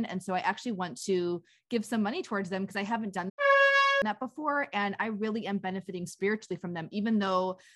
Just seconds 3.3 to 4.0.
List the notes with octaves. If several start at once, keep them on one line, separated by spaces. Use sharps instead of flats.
C#5